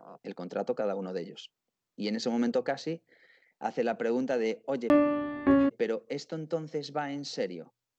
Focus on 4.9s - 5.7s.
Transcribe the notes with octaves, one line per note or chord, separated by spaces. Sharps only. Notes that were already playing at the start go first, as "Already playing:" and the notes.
Already playing: D4
C#4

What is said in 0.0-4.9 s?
ah. el contrato cada uno de ellos. Y en ese momento Casi hace la pregunta de, oye,